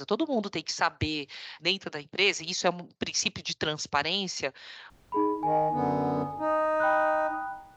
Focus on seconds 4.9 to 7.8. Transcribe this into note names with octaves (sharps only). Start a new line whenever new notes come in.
D#4 G#4 B5
D#3 G#5
F#2 D3 B3
D#4
G5 B5 F#6